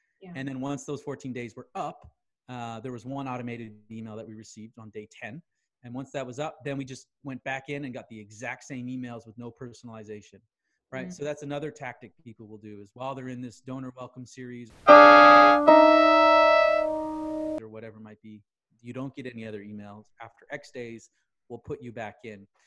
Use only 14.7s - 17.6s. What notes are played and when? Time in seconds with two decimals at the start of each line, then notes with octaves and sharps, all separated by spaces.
14.88 D4 F5 G#5 D#6
15.68 D#4 E5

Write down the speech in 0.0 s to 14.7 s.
Yeah. And then once those 14 days were up, uh, there was one automated email that we received on day 10. And once that was up, then we just went back in and got the exact same emails with no personalization. Right. Mhm. So that's another tactic people will do is while they're in this donor welcome series